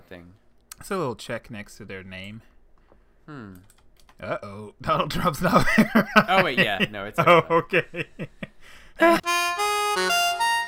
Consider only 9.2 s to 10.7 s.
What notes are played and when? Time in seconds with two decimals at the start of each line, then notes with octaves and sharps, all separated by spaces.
9.26 F4
9.59 G#4
9.96 F#3
10.09 F5
10.40 A#5